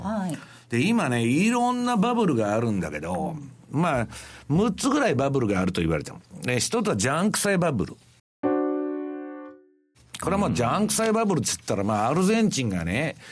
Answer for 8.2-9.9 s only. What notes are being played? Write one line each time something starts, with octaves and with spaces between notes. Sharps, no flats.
D4 F#4 C5